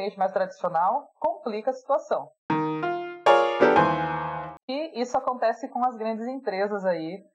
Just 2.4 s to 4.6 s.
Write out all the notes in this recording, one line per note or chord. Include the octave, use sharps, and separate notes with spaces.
D#3
F4
F4 G#4 A#4 C#5 D5
F3 B3 D4 G4 A4 A#4
D#2 E3 C5 G#5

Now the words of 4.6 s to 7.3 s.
E isso acontece com as grandes empresas aí,